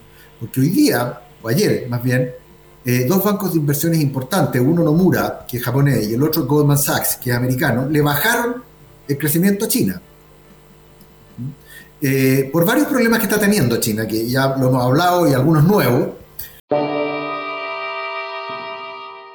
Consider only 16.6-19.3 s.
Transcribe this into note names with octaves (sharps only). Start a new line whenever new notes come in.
D3 G4 A#4 E5 B5 D#6